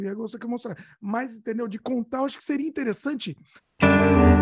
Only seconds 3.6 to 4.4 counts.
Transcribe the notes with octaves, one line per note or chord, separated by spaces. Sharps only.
F#2 D3 G3 D4
F#2
E2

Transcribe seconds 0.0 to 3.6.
ia gostar que eu mostrasse. Mas, entendeu? De contar, eu acho que seria interessante,